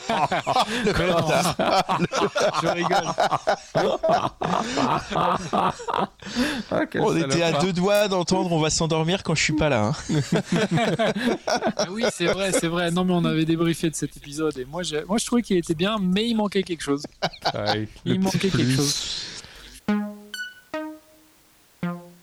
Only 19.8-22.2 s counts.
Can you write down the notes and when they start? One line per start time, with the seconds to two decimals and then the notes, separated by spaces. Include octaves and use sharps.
19.88 G#3
20.34 F#6
20.74 D#4
21.83 F3